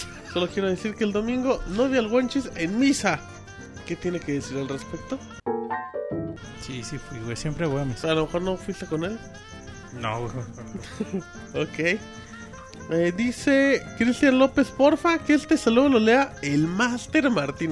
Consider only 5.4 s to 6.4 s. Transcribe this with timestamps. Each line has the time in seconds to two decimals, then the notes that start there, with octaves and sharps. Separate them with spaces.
5.46 A#3 F4 A4 A#4 G5 G#5
5.70 F#5 A5 C6 G6 A#6
5.94 A4 B4 C#5 D5
6.11 D#1 A#1 G#2 E4 G#4